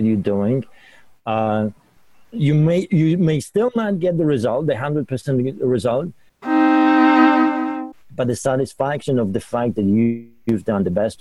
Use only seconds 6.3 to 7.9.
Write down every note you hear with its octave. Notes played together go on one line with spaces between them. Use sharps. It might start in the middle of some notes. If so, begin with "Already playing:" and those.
C4 D#4